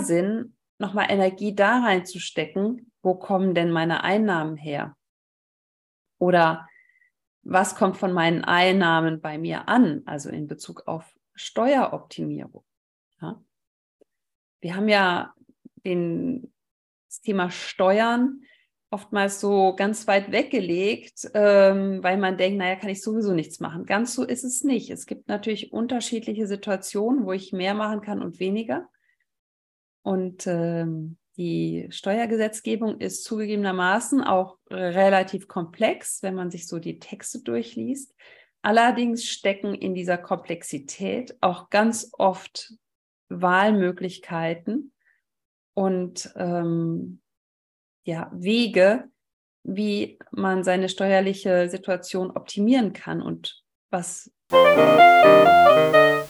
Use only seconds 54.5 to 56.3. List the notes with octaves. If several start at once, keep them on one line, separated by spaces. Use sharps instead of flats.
F2 C5
D5
C3 D#3 A#3 D4 D#5
D#5
F2 F5
C3 D#3 G3 D4 D#5
F2 F5
D5
C3 D#3 D#5
D3 D#5